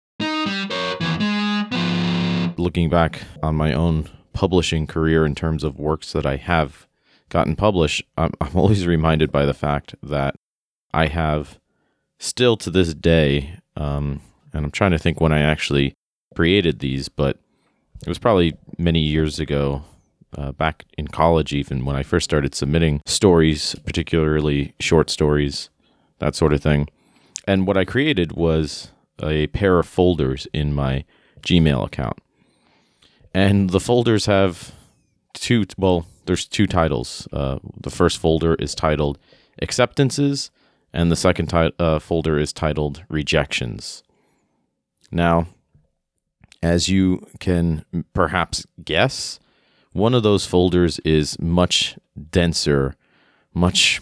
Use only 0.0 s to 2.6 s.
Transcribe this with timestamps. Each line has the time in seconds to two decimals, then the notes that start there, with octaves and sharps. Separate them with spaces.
0.21 D#4
0.46 G3
0.70 A#4 C#5
1.01 D#2 E3
1.20 G#3
1.72 F3 B3